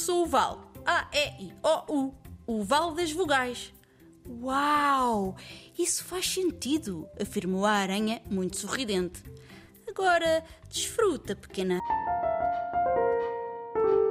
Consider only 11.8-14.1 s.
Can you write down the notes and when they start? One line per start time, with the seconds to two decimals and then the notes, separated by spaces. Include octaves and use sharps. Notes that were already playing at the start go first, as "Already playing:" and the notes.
Already playing: A#5
11.90 A5
12.07 F5
12.23 E5
12.40 F5
12.73 F5
12.86 C5
12.96 A#4
13.75 A4
13.84 G4
13.92 A4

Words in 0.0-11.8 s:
sou o Val. A, E, I, O, U. O Val das Vogais. Uau! Isso faz sentido, afirmou a aranha, muito sorridente. Agora desfruta, pequena